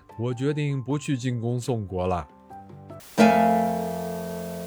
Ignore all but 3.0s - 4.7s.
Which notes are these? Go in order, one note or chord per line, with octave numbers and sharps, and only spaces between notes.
F2 A3 A#4 E5 F5 G#5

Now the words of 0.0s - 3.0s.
我决定不去进攻宋国了。”